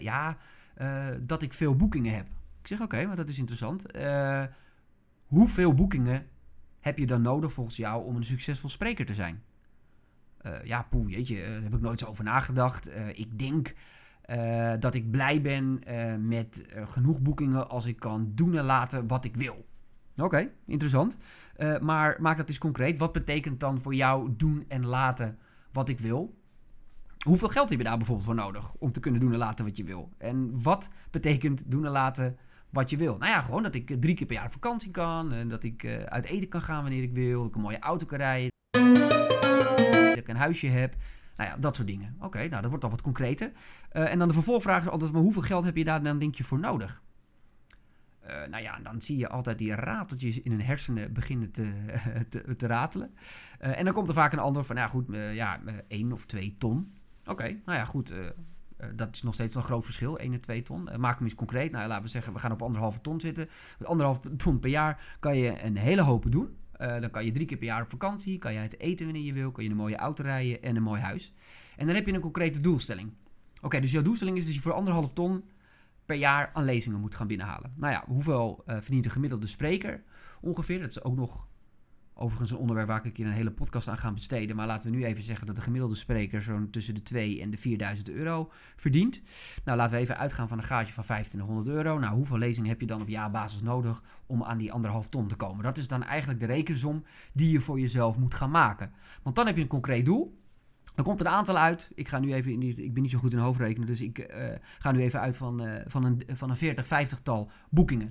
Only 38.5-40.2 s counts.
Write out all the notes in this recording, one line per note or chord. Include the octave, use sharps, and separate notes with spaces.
B3
D4
D#5
C5
C#4
C4
A#3
E4